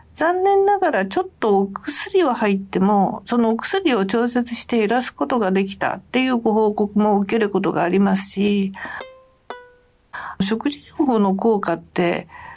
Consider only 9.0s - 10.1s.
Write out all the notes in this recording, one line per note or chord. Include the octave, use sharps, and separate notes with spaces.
C5
B4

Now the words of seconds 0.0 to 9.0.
残念ながらちょっとお薬は入っても、そのお薬を調節して減らすことができたっていうご報告も受けることがありますし、